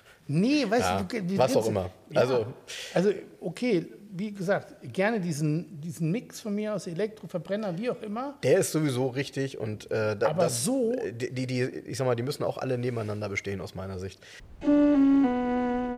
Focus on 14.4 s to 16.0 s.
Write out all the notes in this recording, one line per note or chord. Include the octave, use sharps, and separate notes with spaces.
D4
C#4
B3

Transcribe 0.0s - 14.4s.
Nee, weißt ja, du, was auch immer. Ja, also, also okay, wie gesagt, gerne diesen, diesen Mix von mir aus Elektroverbrenner, wie auch immer. Der ist sowieso richtig und äh, da, aber das, so die, die, ich sag mal, die müssen auch alle nebeneinander bestehen aus meiner Sicht.